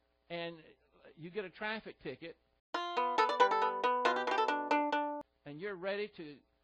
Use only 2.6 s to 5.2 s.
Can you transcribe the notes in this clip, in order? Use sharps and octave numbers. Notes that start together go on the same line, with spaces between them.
F4
B3
B3 A4
D5
G3 B4
A4
B3
B3
B2 F4
G4
B2 G4
A4
D4
D4
D4